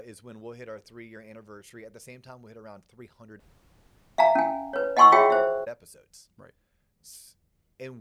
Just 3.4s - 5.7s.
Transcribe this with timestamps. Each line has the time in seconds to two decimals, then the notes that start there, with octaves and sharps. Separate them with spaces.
4.18 E5 F5 G#5 A#5
4.35 C#4 G#5
4.73 B4 C#5
4.97 D#5 F#5 G#5 C6 C#6 E6
5.12 F4 F#4 G#4 C#5 E5 G5
5.30 C5 E5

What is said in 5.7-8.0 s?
episodes. Right. And